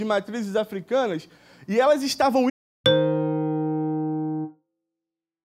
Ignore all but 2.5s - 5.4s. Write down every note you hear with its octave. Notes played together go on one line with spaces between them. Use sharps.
D#3 C5